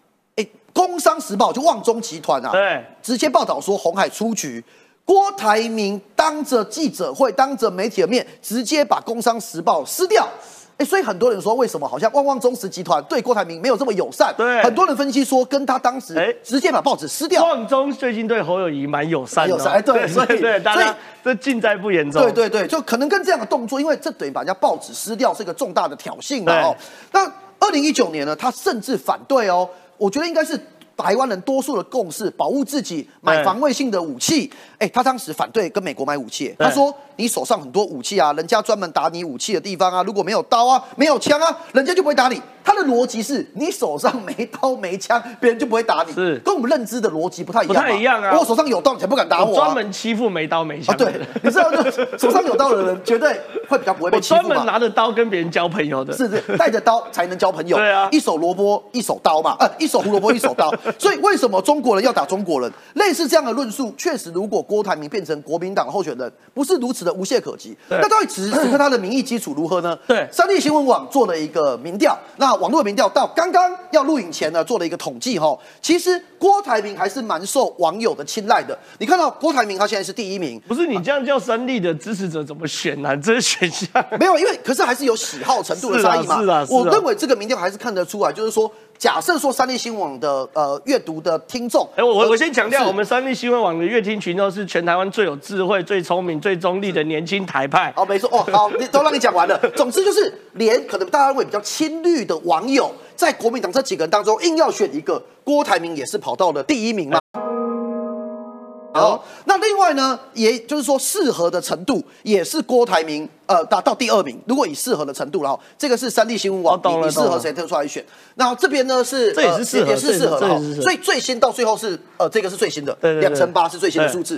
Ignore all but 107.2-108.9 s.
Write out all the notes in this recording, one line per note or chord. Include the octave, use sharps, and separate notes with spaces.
G#3 A#3 B3 G#4